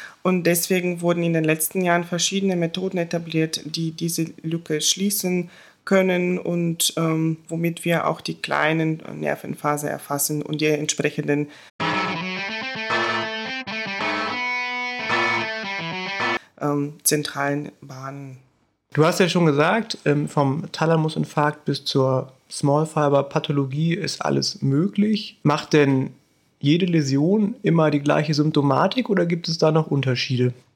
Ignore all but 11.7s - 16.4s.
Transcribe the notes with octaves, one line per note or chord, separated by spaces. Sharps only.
G2 E3
F#3
F#3
E3
F#3
G3
A3
C4
A3
A2
C4
G3
A3
G3
G2 A3
B3
A3
A2 B3
A3
G3
E3
F#3
G3
A2 B3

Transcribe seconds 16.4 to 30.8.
ähm, zentralen Bahnen. Du hast ja schon gesagt, ähm, vom Thalamusinfarkt bis zur Smallfiber-Pathologie ist alles möglich. Macht denn jede Läsion immer die gleiche Symptomatik oder gibt es da noch Unterschiede?